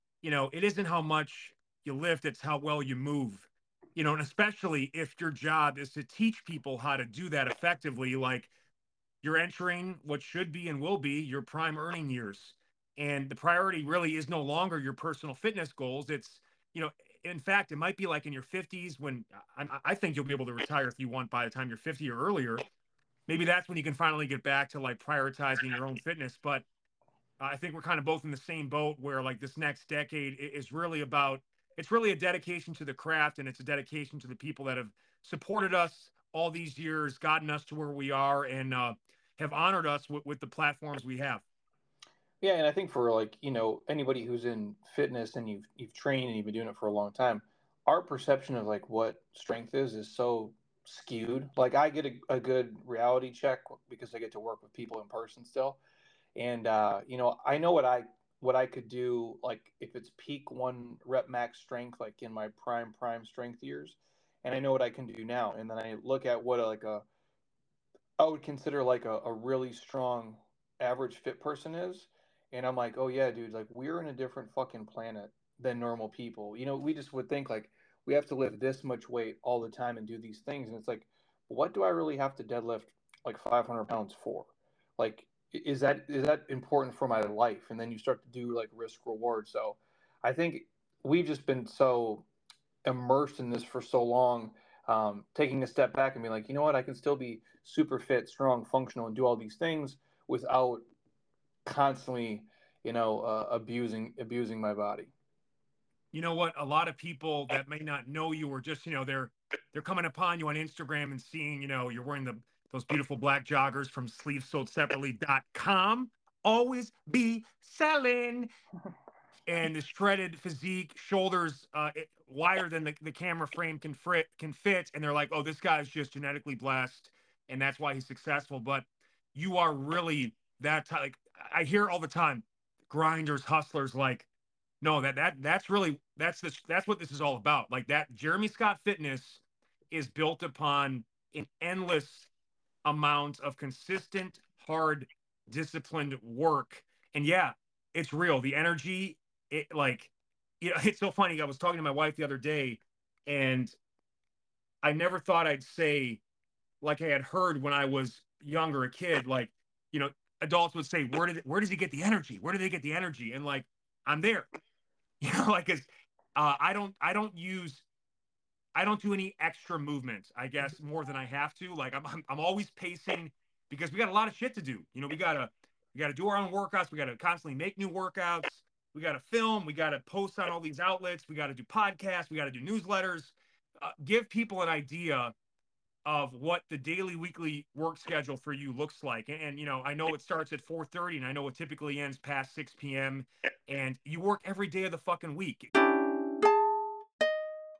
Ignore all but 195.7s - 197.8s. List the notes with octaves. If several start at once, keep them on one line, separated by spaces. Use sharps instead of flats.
C#4 D4 E4 G4
G#4 A5
D#5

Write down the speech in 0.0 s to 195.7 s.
you know, it isn't how much you lift, it's how well you move. You know, and especially if your job is to teach people how to do that effectively, like you're entering what should be and will be your prime earning years. And the priority really is no longer your personal fitness goals. It's, you know, in fact, it might be like in your 50s when I, I think you'll be able to retire if you want by the time you're 50 or earlier maybe that's when you can finally get back to like prioritizing your own fitness. But I think we're kind of both in the same boat where like this next decade is really about it's really a dedication to the craft and it's a dedication to the people that have supported us all these years, gotten us to where we are, and uh, have honored us with, with the platforms we have. Yeah, and I think for like you know anybody who's in fitness and you've you've trained and you've been doing it for a long time, our perception of like what strength is is so skewed. Like I get a, a good reality check because I get to work with people in person still, and uh, you know I know what I what I could do. Like if it's peak one rep max strength, like in my prime prime strength years, and I know what I can do now. And then I look at what like a I would consider like a, a really strong average fit person is. And I'm like, oh yeah, dude, like we're in a different fucking planet than normal people. You know, we just would think like we have to lift this much weight all the time and do these things. And it's like, what do I really have to deadlift like 500 pounds for? Like, is that is that important for my life? And then you start to do like risk reward. So I think we've just been so immersed in this for so long um, taking a step back and being like, you know what, I can still be super fit, strong, functional, and do all these things without constantly, you know, uh, abusing abusing my body. You know what? A lot of people that may not know you or just, you know, they're they're coming upon you on Instagram and seeing, you know, you're wearing the those beautiful black joggers from sleevesoldseparately.com. Always be selling and the shredded physique, shoulders uh, wider than the, the camera frame can fit, can fit, and they're like, "Oh, this guy's just genetically blessed, and that's why he's successful." But you are really that type. Like I hear all the time, grinders, hustlers. Like, no, that that that's really that's this that's what this is all about. Like that, Jeremy Scott Fitness is built upon an endless amount of consistent, hard, disciplined work. And yeah, it's real. The energy it like you know it's so funny i was talking to my wife the other day and i never thought i'd say like i had heard when i was younger a kid like you know adults would say where did where does he get the energy? Where do they get the energy? And like i'm there. You know like cause uh, i don't i don't use i don't do any extra movement i guess more than i have to. Like i'm i'm, I'm always pacing because we got a lot of shit to do. You know we gotta we gotta do our own workouts. We gotta constantly make new workouts. We got to film, we got to post on all these outlets, we got to do podcasts, we got to do newsletters, uh, give people an idea of what the daily weekly work schedule for you looks like. And, and, you know i know it starts at 4.30 and i know it typically ends past 6 p.m and you work every day of the fucking week.